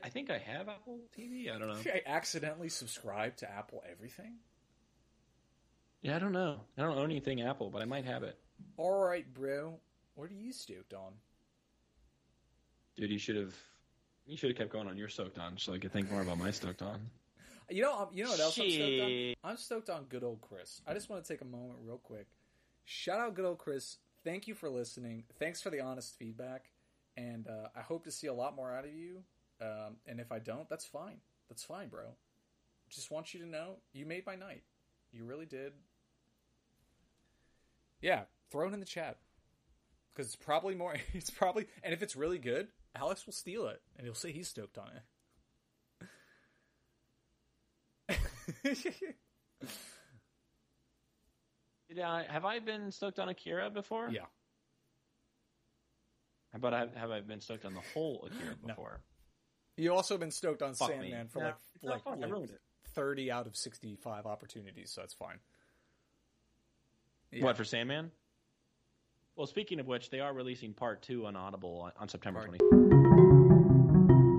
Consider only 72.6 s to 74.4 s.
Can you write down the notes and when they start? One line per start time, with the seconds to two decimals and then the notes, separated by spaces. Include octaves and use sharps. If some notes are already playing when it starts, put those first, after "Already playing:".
Already playing: F#4 G#4
72.72 G3 B3
72.91 C#3 F4
73.05 F4
73.11 E3 G3
73.18 F#4
73.31 C#3
73.50 E3 G3
73.69 C3
73.89 D#3
73.94 F#3
74.09 C3 F4